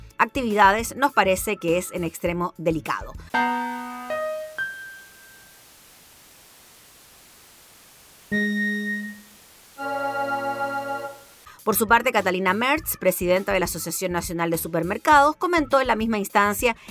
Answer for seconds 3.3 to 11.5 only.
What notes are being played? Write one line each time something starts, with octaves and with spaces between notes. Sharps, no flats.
B3 F#5 A5 A#5 G6 C7
D#5
G6
G#3 A#6
A#2 C#4 F6